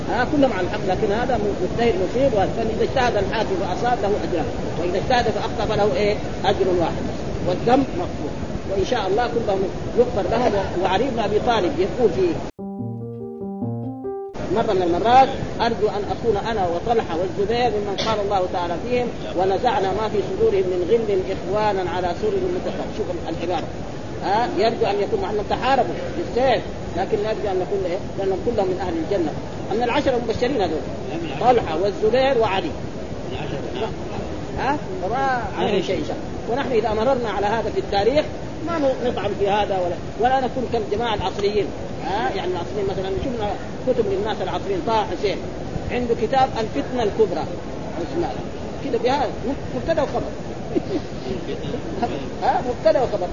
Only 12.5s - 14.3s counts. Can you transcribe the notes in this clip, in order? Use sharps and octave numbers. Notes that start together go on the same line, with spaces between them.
G3
A#2
A#3
G4
G3
A#2
C4
G4